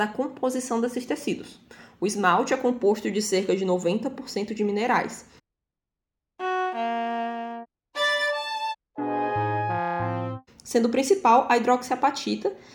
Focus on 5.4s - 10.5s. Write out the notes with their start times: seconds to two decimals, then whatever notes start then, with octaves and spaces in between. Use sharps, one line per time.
6.40 F#4
6.76 A#3
7.95 D5 B5 A6
8.31 A5
8.98 B2 D4 G#4 C5 D#5 G#5
9.36 A2 D#4
9.68 F3
10.00 A2 C4